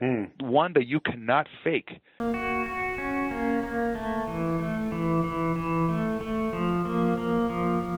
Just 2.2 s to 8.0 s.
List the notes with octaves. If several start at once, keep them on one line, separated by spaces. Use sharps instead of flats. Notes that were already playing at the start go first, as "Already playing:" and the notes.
Already playing: A#3
F#4
F#4
C#4
A#3
A#3
A3
E3
A3
E3
E3
E3
A3
A3
F3
A#3
A#3
F3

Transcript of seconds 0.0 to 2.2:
Hmm. One that you cannot fake.